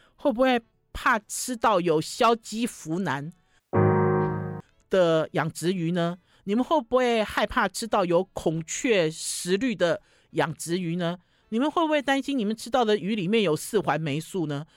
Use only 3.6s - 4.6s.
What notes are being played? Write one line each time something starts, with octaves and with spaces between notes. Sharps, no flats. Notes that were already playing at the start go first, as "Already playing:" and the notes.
G#2 D#3 F#3